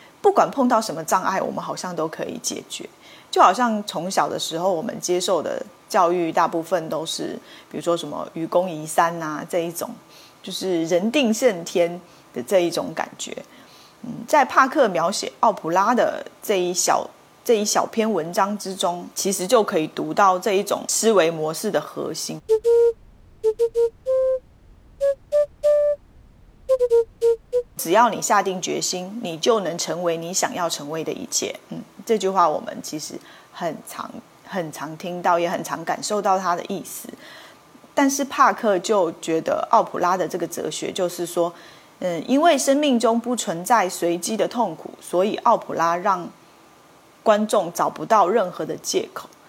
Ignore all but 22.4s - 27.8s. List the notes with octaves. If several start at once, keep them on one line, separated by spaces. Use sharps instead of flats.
A4
A#4
A4
A#4
A#4
C5
C#5
D5
D5
C5
B4
A#4
A#4
B4